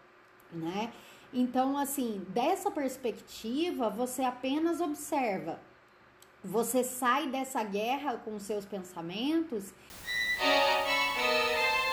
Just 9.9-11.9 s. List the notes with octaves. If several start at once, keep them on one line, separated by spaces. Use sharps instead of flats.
A#6 B6
C#4 F#4 D5 D#5 A5 A#5
A5 B5 C#6 E6
B3 A#4 D#5 A5 E6
C5 A5 C7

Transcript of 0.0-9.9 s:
né? Então, assim, dessa perspectiva, você apenas observa. Você sai dessa guerra com seus pensamentos